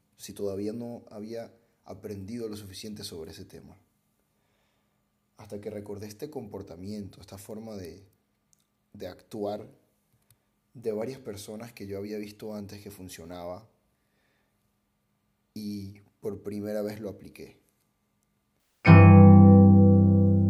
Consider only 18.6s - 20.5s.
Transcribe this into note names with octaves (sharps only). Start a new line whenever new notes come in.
G2 E3 C4 C#7 D#7